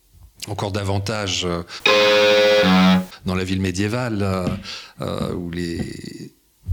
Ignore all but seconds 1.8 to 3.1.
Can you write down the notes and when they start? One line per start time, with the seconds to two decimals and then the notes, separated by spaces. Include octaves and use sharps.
1.87 G#4 C5
2.63 F#2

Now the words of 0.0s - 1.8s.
encore davantage euh,